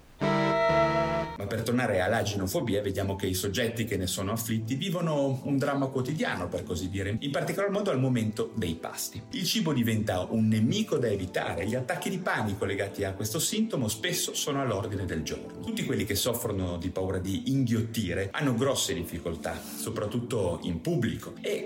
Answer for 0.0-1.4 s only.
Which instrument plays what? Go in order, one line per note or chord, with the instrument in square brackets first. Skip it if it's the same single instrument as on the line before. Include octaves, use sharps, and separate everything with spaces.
[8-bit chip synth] D3 G3 E4 [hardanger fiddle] A#4 [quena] E5
[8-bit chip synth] D2 E3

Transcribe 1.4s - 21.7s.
Ma per tornare all'aginofobia, vediamo che i soggetti che ne sono afflitti vivono un dramma quotidiano, per così dire, in particolar modo al momento dei pasti. Il cibo diventa un nemico da evitare, gli attacchi di panico legati a questo sintomo spesso sono all'ordine del giorno. Tutti quelli che soffrono di paura di inghiottire hanno grosse difficoltà, soprattutto in pubblico e